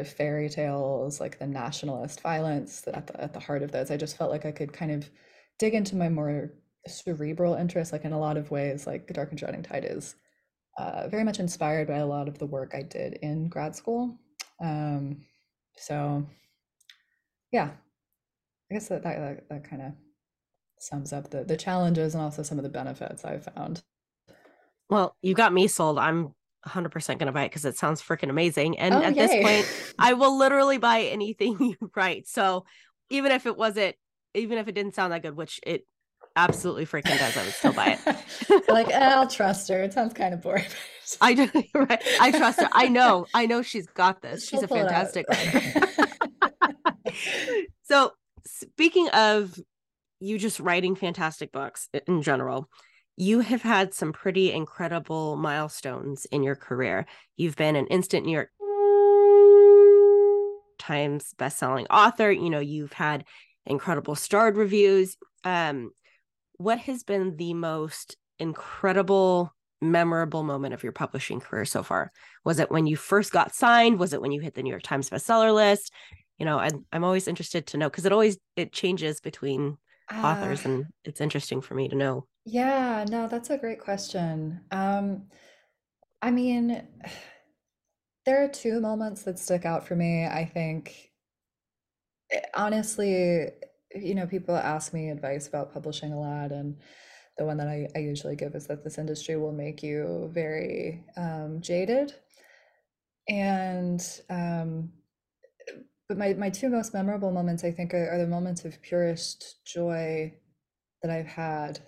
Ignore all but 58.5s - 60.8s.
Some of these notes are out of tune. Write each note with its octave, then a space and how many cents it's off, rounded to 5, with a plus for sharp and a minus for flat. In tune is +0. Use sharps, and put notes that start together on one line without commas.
G#4 -35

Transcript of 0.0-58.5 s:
of fairy tales, like the nationalist violence at the, at the heart of those. I just felt like I could kind of dig into my more cerebral interests, like in a lot of ways, like Dark and Drowning Tide is uh, very much inspired by a lot of the work I did in grad school. Um, so, yeah, I guess that that, that, that kind of sums up the the challenges and also some of the benefits I've found. Well, you got me sold. I'm 100% going to buy it because it sounds freaking amazing. And oh, at yay. this point, I will literally buy anything you write. So even if it wasn't, even if it didn't sound that good, which it absolutely freaking does, I would still buy it. like, eh, I'll trust her. It sounds kind of boring. I do. Right. I trust her. I know. I know she's got this. She's She'll a fantastic writer. so speaking of you just writing fantastic books in general, you have had some pretty incredible milestones in your career. You've been an instant New York